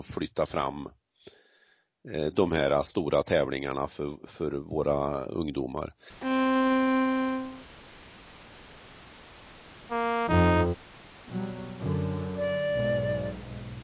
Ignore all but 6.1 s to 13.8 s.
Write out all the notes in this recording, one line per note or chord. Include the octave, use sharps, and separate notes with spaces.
C4
A#3
F2 D#4
B2 F#3 G3
F#2 D3
D5
B1 G#2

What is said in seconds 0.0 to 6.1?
flytta fram eh, de här stora tävlingarna för, för våra ungdomar.